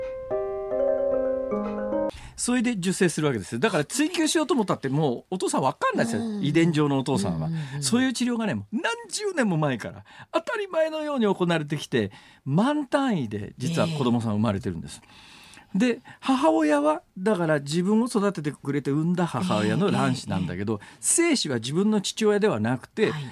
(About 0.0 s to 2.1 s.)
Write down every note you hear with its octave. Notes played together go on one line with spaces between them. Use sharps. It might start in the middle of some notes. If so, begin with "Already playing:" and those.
Already playing: C5
G4 D#5
C4 D#5
C#5
D#5
C#5
C4 A#4
C5
G#3 G#4
A#4
C5
D#4 C#5